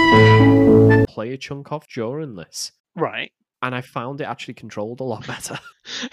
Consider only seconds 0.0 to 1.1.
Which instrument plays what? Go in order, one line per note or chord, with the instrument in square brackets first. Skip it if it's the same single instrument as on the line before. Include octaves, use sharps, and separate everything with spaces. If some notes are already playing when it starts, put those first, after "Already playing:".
Already playing: [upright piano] E4 [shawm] B5
[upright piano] A2
C#4
A2
[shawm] A5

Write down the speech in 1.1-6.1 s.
play a chunk of during this, Right. and I found it actually controlled a lot better.